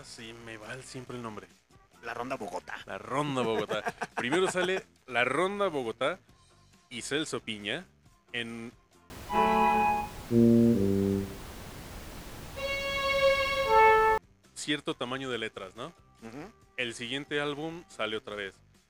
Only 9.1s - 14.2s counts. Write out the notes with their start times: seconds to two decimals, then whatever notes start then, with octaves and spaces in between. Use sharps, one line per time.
9.30 F#3 A3 G#5 B5
10.31 A#2
10.74 G2
12.58 C#5 C#6
13.68 A4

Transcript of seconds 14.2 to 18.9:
cierto tamaño de letras, ¿no? El siguiente álbum sale otra vez